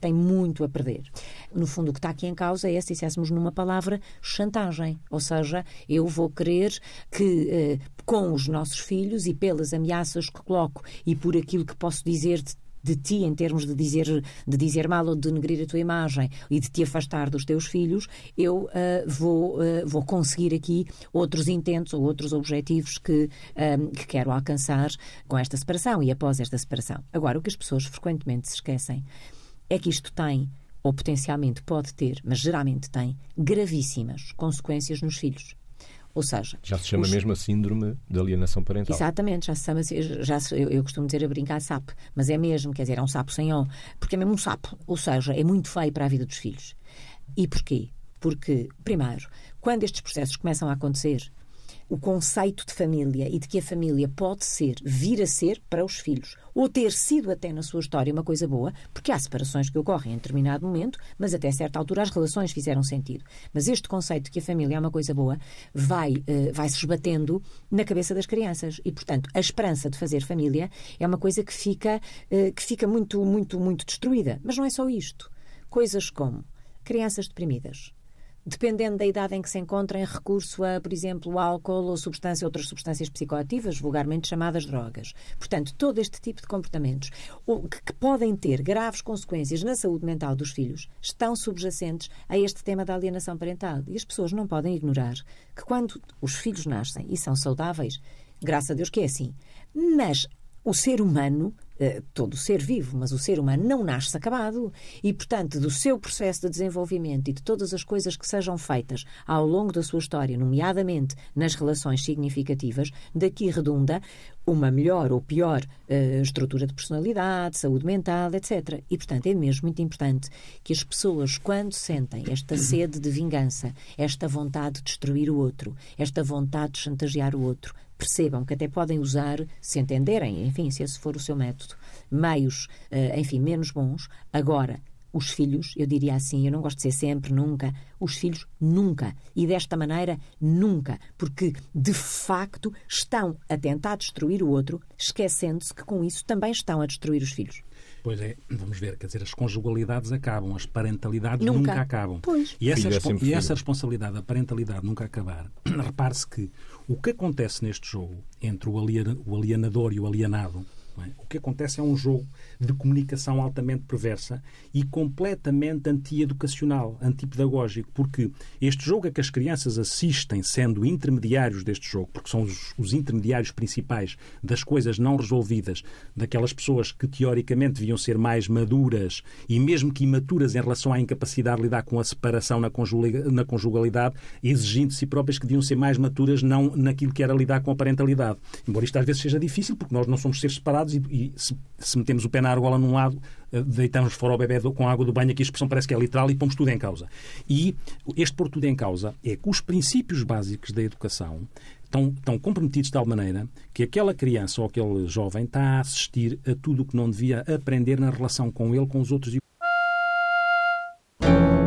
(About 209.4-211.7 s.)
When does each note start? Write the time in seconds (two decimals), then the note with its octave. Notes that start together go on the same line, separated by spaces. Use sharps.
209.63 F5
211.22 F1 E3 C#4 A4 G5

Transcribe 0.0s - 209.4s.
tem muito a perder. No fundo, o que está aqui em causa é, se dissessemos numa palavra, chantagem. Ou seja, eu vou querer que, com os nossos filhos e pelas ameaças que coloco e por aquilo que posso dizer de de ti em termos de dizer, de dizer mal ou de denegrir a tua imagem e de te afastar dos teus filhos, eu uh, vou, uh, vou conseguir aqui outros intentos ou outros objetivos que, um, que quero alcançar com esta separação e após esta separação. Agora, o que as pessoas frequentemente se esquecem é que isto tem ou potencialmente pode ter, mas geralmente tem, gravíssimas consequências nos filhos. Ou seja... Já se chama os... mesmo a síndrome de alienação parental. Exatamente, já se chama, já se, eu, eu, costumo dizer a brincar sapo, mas é mesmo, quer dizer, é um sapo sem ó, porque é mesmo um sapo. Ou seja, é muito feio para a vida dos filhos. E porquê? Porque, primeiro, quando estes processos começam a acontecer, o conceito de família e de que a família pode ser, vir a ser para os filhos, ou ter sido até na sua história uma coisa boa, porque há separações que ocorrem em determinado momento, mas até certa altura as relações fizeram sentido. Mas este conceito de que a família é uma coisa boa vai, uh, vai se esbatendo na cabeça das crianças e, portanto, a esperança de fazer família é uma coisa que fica, uh, que fica muito, muito, muito destruída. Mas não é só isto. Coisas como crianças deprimidas, dependendo da idade em que se encontra, em recurso a, por exemplo, álcool ou substância, outras substâncias psicoativas, vulgarmente chamadas drogas. Portanto, todo este tipo de comportamentos que, podem ter graves consequências na saúde mental dos filhos estão subjacentes a este tema da alienação parental. E as pessoas não podem ignorar que quando os filhos nascem e são saudáveis, graças a Deus que é assim, mas o ser humano, todo ser vivo, mas o ser humano não nasce acabado. E, portanto, do seu processo de desenvolvimento e de todas as coisas que sejam feitas ao longo da sua história, nomeadamente nas relações significativas, daqui redunda uma melhor ou pior uh, estrutura de personalidade, saúde mental, etc. E, portanto, é mesmo muito importante que as pessoas, quando sentem esta sede de vingança, esta vontade de destruir o outro, esta vontade de chantagear o outro, percebam que até podem usar, se entenderem, enfim, se esse for o seu método, meios, uh, enfim, menos bons. Agora, os filhos, eu diria assim, eu não gosto de ser sempre, nunca, os filhos nunca. E desta maneira, nunca. Porque, de facto, estão a tentar destruir o outro, esquecendo-se que com isso também estão a destruir os filhos. Pois é, vamos ver, quer dizer, as conjugalidades acabam, as parentalidades nunca, nunca acabam. Pois. E essa, é e essa responsabilidade da parentalidade nunca acabar, repare-se que o que acontece neste jogo entre o alienador e o alienado É? O que acontece é um jogo de comunicação altamente perversa e completamente anti-educacional, antipedagógico, porque este jogo a que as crianças assistem sendo intermediários deste jogo, porque são os, os intermediários principais das coisas não resolvidas, daquelas pessoas que teoricamente deviam ser mais maduras e mesmo que imaturas em relação à incapacidade de lidar com a separação na, na conjugalidade, exigindo de si próprias que deviam ser mais maturas não naquilo que era lidar com a parentalidade. Embora isto às vezes seja difícil, porque nós não somos seres separados e, e se, se, metemos o pé na argola num lado, eh, deitamos fora o bebê com a água do banho, aqui a expressão parece que é literal e pomos tudo em causa. E este pôr tudo em causa é que os princípios básicos da educação estão, estão comprometidos de tal maneira que aquela criança ou aquele jovem está a assistir a tudo o que não devia aprender na relação com ele, com os outros e